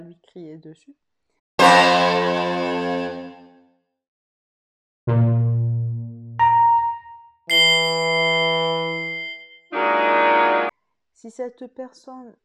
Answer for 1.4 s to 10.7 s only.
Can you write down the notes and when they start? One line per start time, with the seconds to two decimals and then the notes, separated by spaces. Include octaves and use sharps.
1.59 F2 C5
5.07 A#2
6.39 A#5
7.50 E3 C7 G7
9.72 F#3 G#3 A#3 D4 D#4 F4